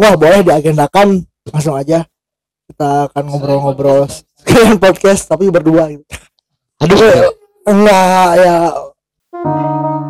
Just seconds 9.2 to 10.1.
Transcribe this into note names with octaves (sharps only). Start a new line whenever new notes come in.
F4
D3 D#4
D#4
D#4